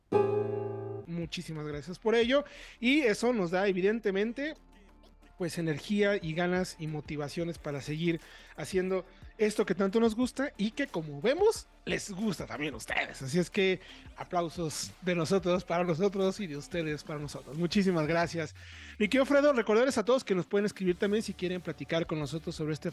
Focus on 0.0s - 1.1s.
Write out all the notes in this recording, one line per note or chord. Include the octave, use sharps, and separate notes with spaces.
A2 G4 G#4 C5 G#5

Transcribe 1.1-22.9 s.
muchísimas gracias por ello y eso nos da evidentemente pues energía y ganas y motivaciones para seguir haciendo esto que tanto nos gusta y que como vemos les gusta también a ustedes. Así es que aplausos de nosotros para nosotros y de ustedes para nosotros. Muchísimas gracias. Mi querido Fredo, recordarles a todos que nos pueden escribir también si quieren platicar con nosotros sobre este